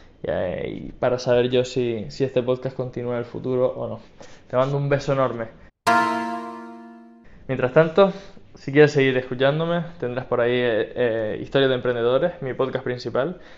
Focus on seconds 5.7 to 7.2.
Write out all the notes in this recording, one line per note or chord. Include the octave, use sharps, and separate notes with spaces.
A#3 E4 F4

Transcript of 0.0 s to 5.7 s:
y para saber yo si, si este podcast continúa en el futuro o no. Te mando un beso enorme.